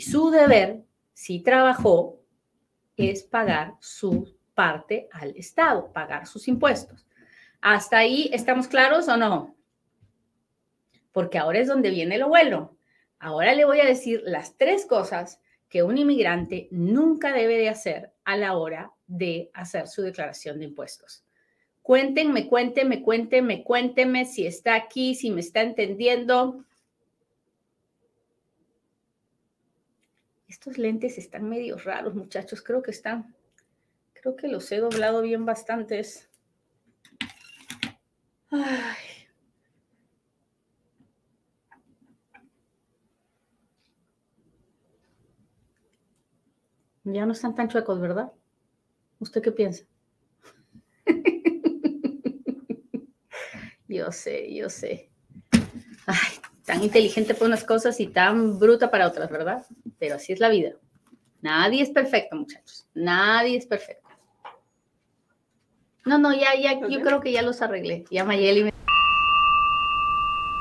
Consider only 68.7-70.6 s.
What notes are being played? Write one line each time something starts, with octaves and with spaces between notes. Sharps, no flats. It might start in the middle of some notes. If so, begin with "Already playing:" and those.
D6 E7 F7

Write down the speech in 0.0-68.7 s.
su deber, si trabajó, es pagar su parte al Estado, pagar sus impuestos. ¿Hasta ahí estamos claros o no? Porque ahora es donde viene lo bueno. Ahora le voy a decir las tres cosas que un inmigrante nunca debe de hacer a la hora de hacer su declaración de impuestos. Cuéntenme, cuéntenme, cuéntenme, cuéntenme si está aquí, si me está entendiendo. Estos lentes están medio raros, muchachos. Creo que están, creo que los he doblado bien bastantes. Ay. Ya no están tan chuecos, ¿verdad? ¿Usted qué piensa? yo sé, yo sé. Ay, tan inteligente para unas cosas y tan bruta para otras, ¿verdad? Pero así es la vida. Nadie es perfecto, muchachos. Nadie es perfecto. No, no, ya, ya, yo creo que ya los arreglé. Ya Mayeli me